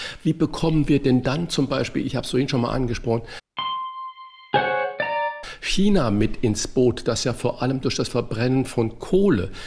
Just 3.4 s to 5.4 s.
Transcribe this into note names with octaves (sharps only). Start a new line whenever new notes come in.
C6
G#4 C5 C#5 F#5
D5 A#5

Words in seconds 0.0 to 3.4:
wie bekommen wir denn dann zum Beispiel, ich habe es vorhin schon mal angesprochen,